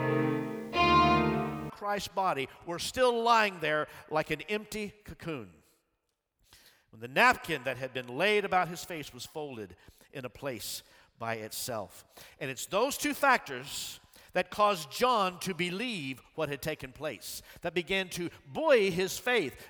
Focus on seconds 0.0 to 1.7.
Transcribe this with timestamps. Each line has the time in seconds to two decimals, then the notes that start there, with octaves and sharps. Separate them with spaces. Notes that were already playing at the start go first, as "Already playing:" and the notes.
Already playing: C3 D#3 A3
0.75 D#2 D3 A3 D#4 F4 F5